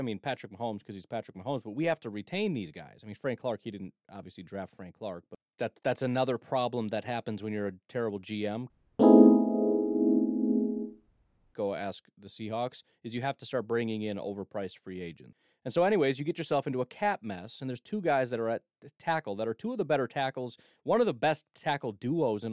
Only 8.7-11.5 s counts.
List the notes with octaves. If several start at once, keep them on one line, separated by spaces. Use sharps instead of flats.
A3 B3 C4 D#4 E4 G#4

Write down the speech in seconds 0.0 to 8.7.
I mean, Patrick Mahomes because he's Patrick Mahomes, but we have to retain these guys. I mean, Frank Clark, he didn't obviously draft Frank Clark, but that that's another problem that happens when you're a terrible GM.